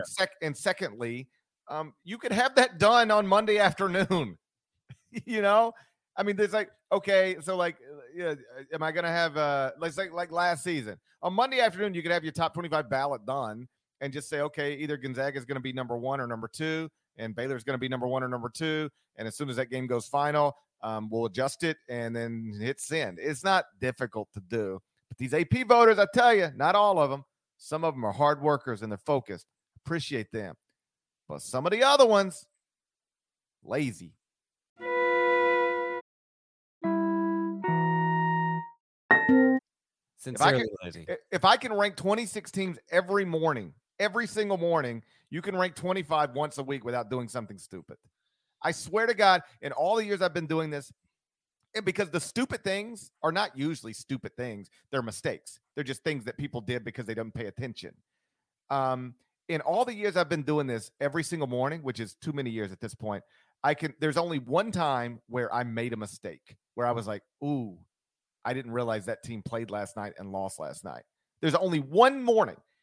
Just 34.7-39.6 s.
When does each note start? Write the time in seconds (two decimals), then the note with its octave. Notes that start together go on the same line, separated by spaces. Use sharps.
34.81 F4 B4
36.84 G3 E4 E5
37.64 E3 F#4 A#5
39.11 A5 A#6
39.29 C4 A#4